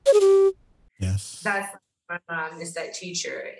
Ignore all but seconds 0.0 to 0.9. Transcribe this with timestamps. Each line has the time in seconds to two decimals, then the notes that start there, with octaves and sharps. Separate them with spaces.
0.06 C#5
0.14 G#4
0.21 G4